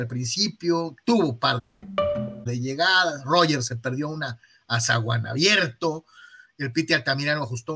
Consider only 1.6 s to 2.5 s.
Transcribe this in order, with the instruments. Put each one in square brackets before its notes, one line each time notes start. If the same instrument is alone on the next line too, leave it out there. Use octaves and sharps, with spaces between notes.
[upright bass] G3
[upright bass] E1 F#2 [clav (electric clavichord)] D5
[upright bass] B2 G#3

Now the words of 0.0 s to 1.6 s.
al principio, tuvo un par